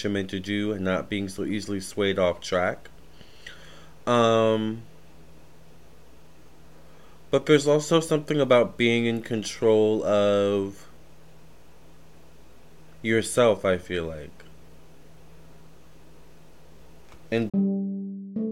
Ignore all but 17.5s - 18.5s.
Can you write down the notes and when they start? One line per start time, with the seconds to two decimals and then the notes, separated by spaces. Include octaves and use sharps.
17.54 G3
18.36 A3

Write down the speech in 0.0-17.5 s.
you're meant to do, and not being so easily swayed off track. Um, but there's also something about being in control of yourself, I feel like and